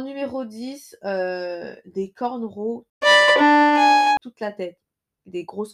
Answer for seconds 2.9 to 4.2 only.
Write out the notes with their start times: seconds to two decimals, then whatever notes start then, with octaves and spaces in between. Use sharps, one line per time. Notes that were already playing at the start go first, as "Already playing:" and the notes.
3.03 D5 B5
3.38 D4
3.76 G#5